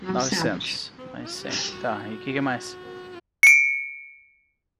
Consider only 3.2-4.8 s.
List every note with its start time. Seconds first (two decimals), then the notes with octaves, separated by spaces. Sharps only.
3.43 C#7 D7